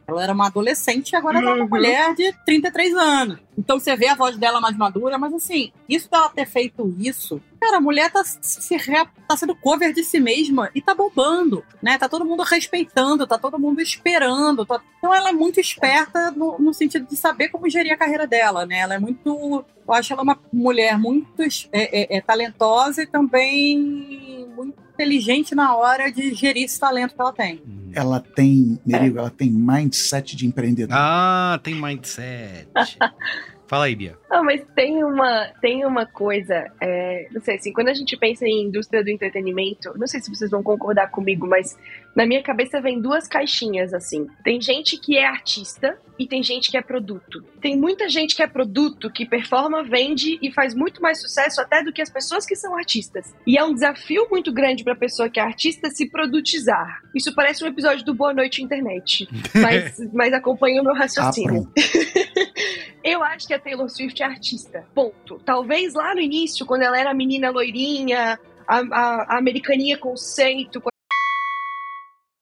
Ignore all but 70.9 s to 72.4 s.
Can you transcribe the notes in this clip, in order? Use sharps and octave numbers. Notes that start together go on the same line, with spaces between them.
C#6 B6 C#7